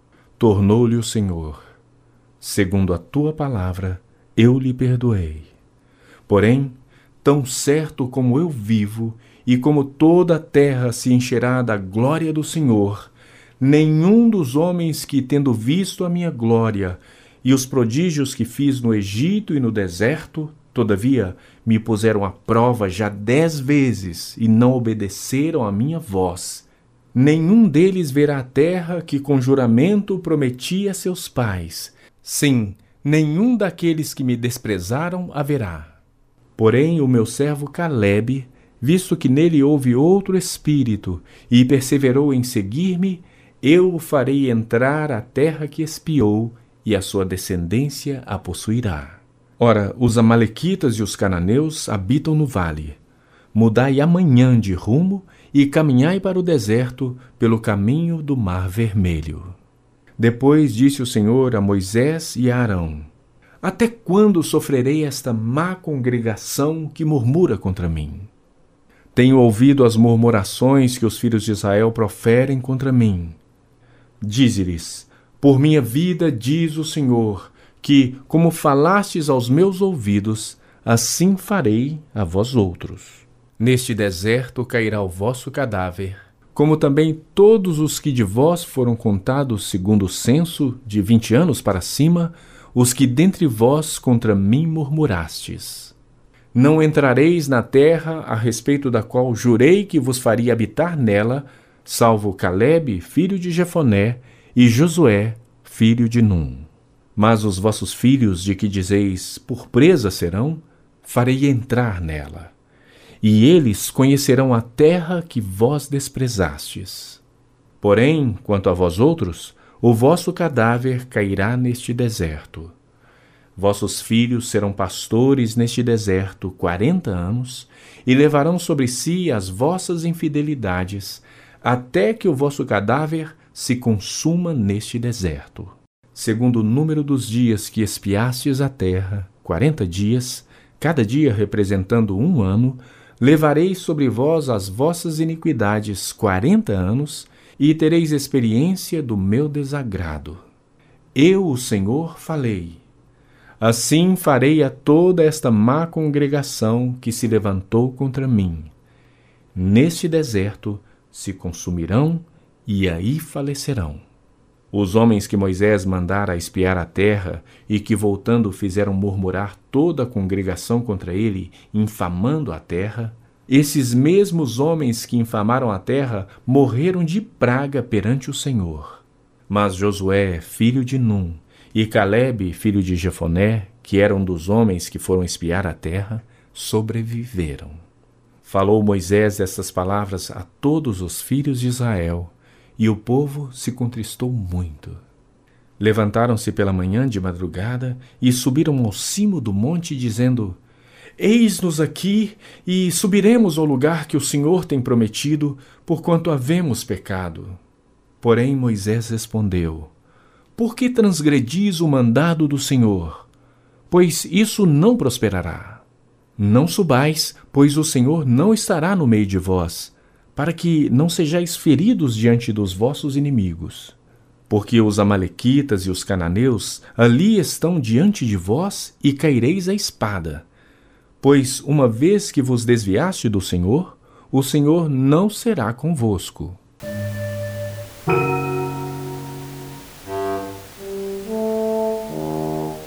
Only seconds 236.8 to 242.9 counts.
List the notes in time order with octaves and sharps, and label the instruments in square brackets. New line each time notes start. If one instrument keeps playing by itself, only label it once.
[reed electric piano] G#2 [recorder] D5
[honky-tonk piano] F#1 F#4 A#4 E6 D#7
[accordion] G2
[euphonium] G3
A3
D#2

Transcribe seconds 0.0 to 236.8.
Tornou-lhe o Senhor, segundo a tua palavra, eu lhe perdoei. Porém, tão certo como eu vivo, e como toda a terra se encherá da glória do Senhor, nenhum dos homens que, tendo visto a minha glória e os prodígios que fiz no Egito e no deserto, todavia me puseram à prova já dez vezes e não obedeceram à minha voz, nenhum deles verá a terra que com juramento prometi a seus pais. Sim, nenhum daqueles que me desprezaram haverá. Porém, o meu servo Caleb, visto que nele houve outro espírito e perseverou em seguir-me, eu o farei entrar à terra que espiou, e a sua descendência a possuirá. Ora, os Amalequitas e os cananeus habitam no vale. Mudai amanhã de rumo e caminhai para o deserto pelo caminho do Mar Vermelho. Depois disse o Senhor a Moisés e a Arão: Até quando sofrerei esta má congregação que murmura contra mim? Tenho ouvido as murmurações que os filhos de Israel proferem contra mim. Dize-lhes: Por minha vida, diz o Senhor, que, como falastes aos meus ouvidos, assim farei a vós outros. Neste deserto cairá o vosso cadáver, como também todos os que de vós foram contados segundo o censo, de vinte anos para cima, os que dentre vós contra mim murmurastes. Não entrareis na terra a respeito da qual jurei que vos faria habitar nela, salvo Caleb, filho de Jefoné, e Josué, filho de Num. Mas os vossos filhos, de que dizeis, por presa serão, farei entrar nela. e eles conhecerão a terra que vós desprezastes. Porém, quanto a vós outros, o vosso cadáver cairá neste deserto. Vossos filhos serão pastores neste deserto quarenta anos, e levarão sobre si as vossas infidelidades, até que o vosso cadáver se consuma neste deserto. Segundo o número dos dias que espiastes a terra, quarenta dias, cada dia representando um ano, levarei sobre vós as vossas iniquidades quarenta anos, e tereis experiência do meu desagrado. Eu, o Senhor, falei. Assim farei a toda esta má congregação que se levantou contra mim. Neste deserto se consumirão e aí falecerão. Os homens que Moisés mandara espiar a terra e que, voltando, fizeram murmurar toda a congregação contra ele, infamando a terra, esses mesmos homens que infamaram a terra morreram de praga perante o Senhor. Mas Josué, filho de Num, e Caleb, filho de Jefoné, que eram dos homens que foram espiar a terra, sobreviveram. Falou Moisés essas palavras a todos os filhos de Israel, e o povo se contristou muito. Levantaram-se pela manhã de madrugada e subiram ao cimo do monte, dizendo: Eis-nos aqui e subiremos ao lugar que o Senhor tem prometido, porquanto havemos pecado. Porém Moisés respondeu: Por que transgredis o mandado do Senhor? Pois isso não prosperará. Não subais, pois o Senhor não estará no meio de vós, para que não sejais feridos diante dos vossos inimigos. Porque os Amalequitas e os cananeus ali estão diante de vós e caireis a espada Pois uma vez que vos desviaste do Senhor, o Senhor não será convosco.